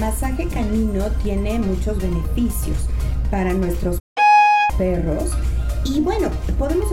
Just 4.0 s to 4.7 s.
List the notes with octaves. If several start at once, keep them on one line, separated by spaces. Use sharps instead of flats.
G#5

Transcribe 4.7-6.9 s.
perros. Y bueno, podemos